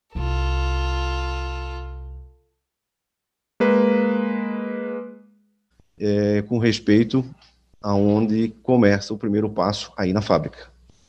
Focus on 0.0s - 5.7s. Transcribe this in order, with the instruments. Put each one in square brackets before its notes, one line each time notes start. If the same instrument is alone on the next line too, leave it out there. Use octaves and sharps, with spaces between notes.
[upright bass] C2 [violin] F4 A4
[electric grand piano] G#3 A#3 B4